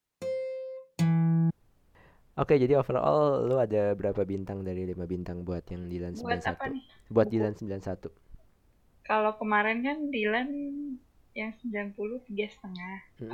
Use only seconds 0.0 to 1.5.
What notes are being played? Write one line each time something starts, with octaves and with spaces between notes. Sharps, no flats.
C5
E3